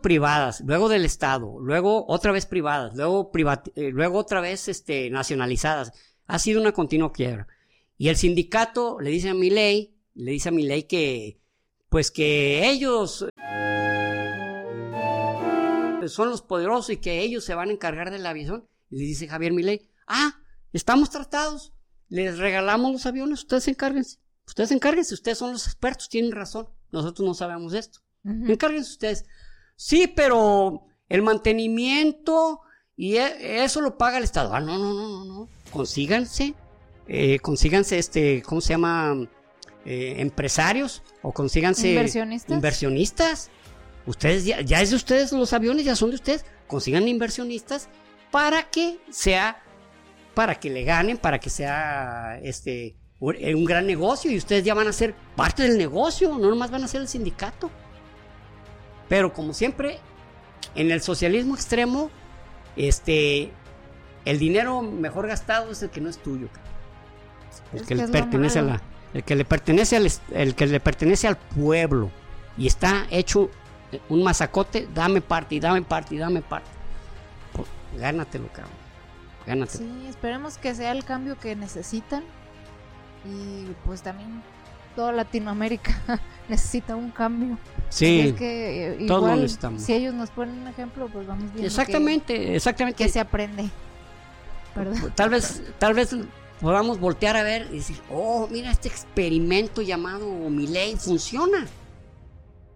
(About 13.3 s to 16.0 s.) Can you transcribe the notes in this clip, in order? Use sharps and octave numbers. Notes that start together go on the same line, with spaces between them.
G#2 F5 G#5
G3
A#2 A#4
A2 A3 D5 A5
A#3 E4 F4 G4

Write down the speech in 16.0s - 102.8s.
son los poderosos y que ellos se van a encargar de la. Y le dice Javier Milei, ah, estamos tratados, les regalamos los aviones, ustedes encárguense. Ustedes encárguense, ustedes son los expertos, tienen razón. Nosotros no sabemos esto. Uh -huh. Encárguense ustedes. Sí, pero el mantenimiento y e eso lo paga el Estado. Ah, no, no, no, no, no. Consíganse, eh, consíganse este, ¿cómo se llama? Eh, empresarios o consíganse inversionistas. inversionistas. Ustedes ya, ya es de ustedes los aviones, ya son de ustedes. Consigan inversionistas para que sea, para que le ganen, para que sea este un gran negocio y ustedes ya van a ser parte del negocio, no nomás van a ser el sindicato. Pero como siempre, en el socialismo extremo, este, el dinero mejor gastado es el que no es tuyo, el es que, que le pertenece a la, el que le pertenece al, el que le pertenece al pueblo y está hecho un masacote, dame parte y dame parte y dame parte. Pues, gánatelo, cabrón. Gánatelo. Sí, esperemos que sea el cambio que necesitan y pues también toda Latinoamérica necesita un cambio. Sí, es que, eh, todos igual, necesitamos. Si ellos nos ponen un ejemplo, pues vamos viendo Exactamente, que, exactamente. que se aprende. ¿verdad? Tal vez, tal vez podamos voltear a ver y decir, oh, mira, este experimento llamado Miley funciona.